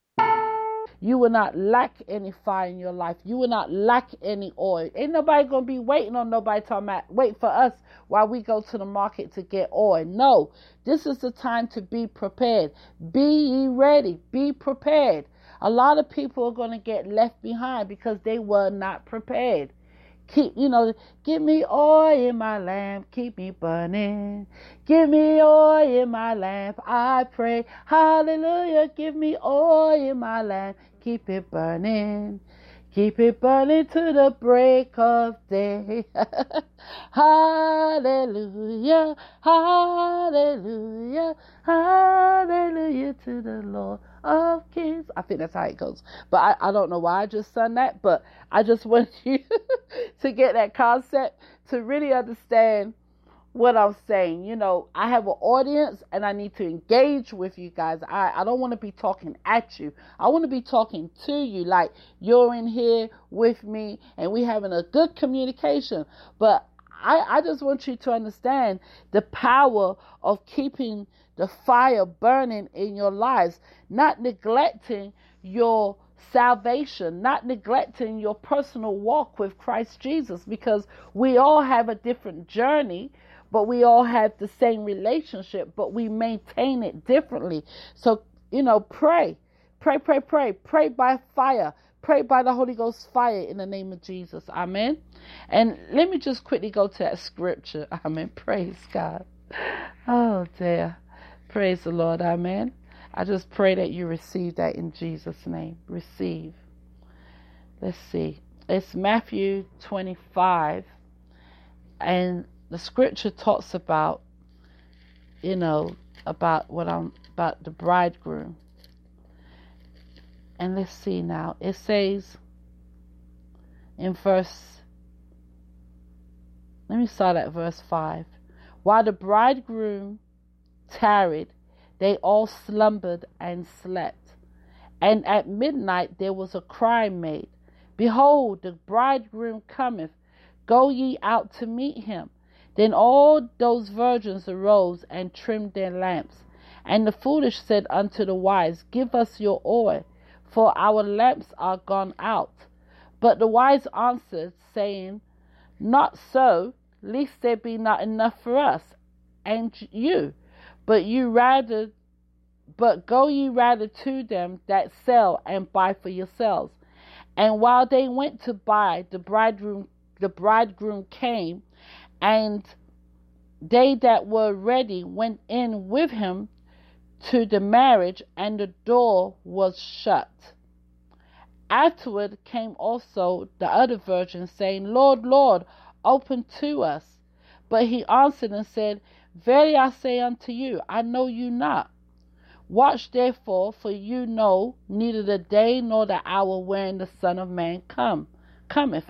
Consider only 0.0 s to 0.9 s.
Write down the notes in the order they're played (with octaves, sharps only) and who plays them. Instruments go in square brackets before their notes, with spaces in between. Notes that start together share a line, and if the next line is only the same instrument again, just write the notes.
[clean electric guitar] A4